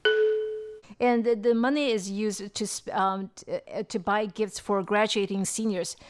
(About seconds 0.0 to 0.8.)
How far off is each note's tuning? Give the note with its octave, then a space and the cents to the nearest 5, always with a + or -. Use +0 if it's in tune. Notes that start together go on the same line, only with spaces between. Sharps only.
A4 -35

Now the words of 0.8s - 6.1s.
and the, the money is used to um, t- uh, to buy gifts for graduating seniors.